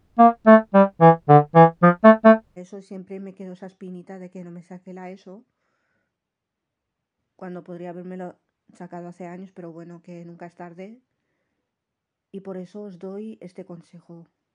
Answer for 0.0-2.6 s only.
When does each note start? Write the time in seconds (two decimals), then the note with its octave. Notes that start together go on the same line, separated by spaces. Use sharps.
0.19 A#3
0.47 A3
0.74 G3
1.01 E3
1.29 D3
1.55 E3
1.83 F3
2.04 A3
2.25 A3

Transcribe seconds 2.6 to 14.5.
ESO, siempre me quedo esa espinita de que no me saqué la ESO cuando podría habérmelo sacado hace años, pero bueno, que nunca es tarde. Y por eso os doy este consejo.